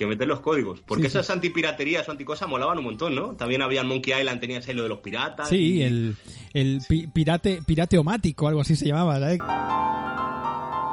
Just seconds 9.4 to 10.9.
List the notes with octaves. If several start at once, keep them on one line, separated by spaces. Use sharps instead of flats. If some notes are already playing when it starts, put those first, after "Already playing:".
Already playing: E1 D2 D6 E6 F6
G5 A#5
A5 C6
F6
C6 E6
A#5 D6
A5 C6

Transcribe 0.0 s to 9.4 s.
que meter los códigos. Porque Sí, sí. esas antipiraterías o anticosas molaban un montón, ¿no? También había Monkey Island, tenías ahí lo de los piratas. Sí, y- el, el pi- pirate, pirateomático, algo así se llamaba, ¿sabes?